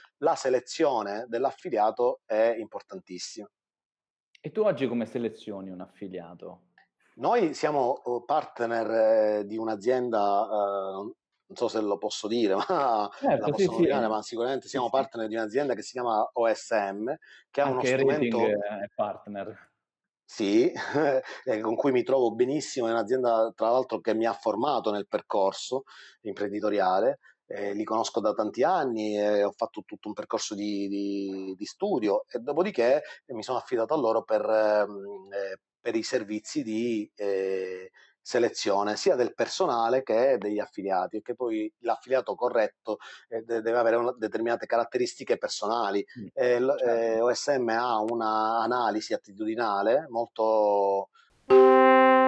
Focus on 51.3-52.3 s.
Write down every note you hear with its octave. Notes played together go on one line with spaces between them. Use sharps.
C4 G4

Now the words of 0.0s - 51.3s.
la selezione dell'affiliato è importantissima. E tu oggi come selezioni un affiliato? Noi siamo uh, partner eh, di un'azienda, eh, non so se lo posso dire, ma, certo, sì, sì. Dire, ma sicuramente siamo sì, partner di un'azienda che si chiama OSM, che ha uno strumento... È partner. Sì, eh, con cui mi trovo benissimo, è un'azienda tra l'altro che mi ha formato nel percorso imprenditoriale, eh, li conosco da tanti anni, eh, ho fatto tutto un percorso di, di, di, studio e dopodiché mi sono affidato a loro per, ehm, eh, per i servizi di eh, selezione sia del personale che degli affiliati e che poi l'affiliato corretto eh, deve avere una, determinate caratteristiche personali. Mm, eh, certo. OSM ha un'analisi attitudinale molto